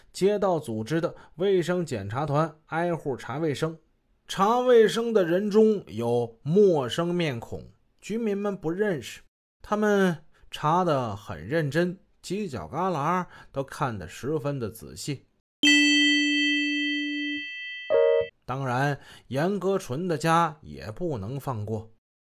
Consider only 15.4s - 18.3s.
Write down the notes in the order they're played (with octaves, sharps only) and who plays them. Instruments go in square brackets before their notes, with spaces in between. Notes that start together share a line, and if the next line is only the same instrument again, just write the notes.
[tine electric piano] D4 [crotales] B6 E7 G7
[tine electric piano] A#4 C#5 D#5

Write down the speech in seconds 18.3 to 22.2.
当然，严格纯的家也不能放过。